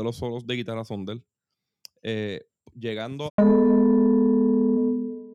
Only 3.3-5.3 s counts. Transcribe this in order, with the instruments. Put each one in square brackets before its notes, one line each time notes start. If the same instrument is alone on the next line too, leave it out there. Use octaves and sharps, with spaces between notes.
[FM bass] G#3 [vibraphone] B3 A4